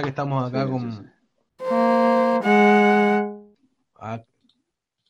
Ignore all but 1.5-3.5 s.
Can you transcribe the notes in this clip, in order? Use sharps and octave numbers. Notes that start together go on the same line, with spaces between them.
A#3 C5
G#3 F#5